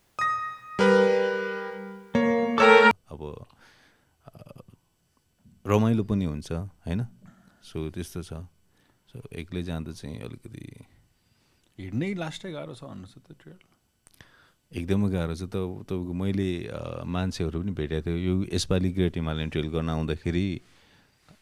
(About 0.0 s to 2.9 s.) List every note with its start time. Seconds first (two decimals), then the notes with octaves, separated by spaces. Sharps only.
0.19 D#6 A#6
0.79 G3 A#4 B4
2.15 A#3 C#5
2.58 A3 A4 A#4 C#5 G5 D6 E6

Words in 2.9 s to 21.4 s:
अब रमाइलो पनि हुन्छ होइन? सो त्यस्तो छ। सो एक्लै जाँदा चाहिँ अलिकति हिँड्नै लास्टै गाह्रो छ भन्नुहोस् त्यो ट्रेल एकदमै गाह्रो छ। त तपाईँको मैले मान्छेहरू पनि भेटेको थियो यो यसपालि ग्रेट हिमालयन ट्रेल गर्न आउँदाखेरि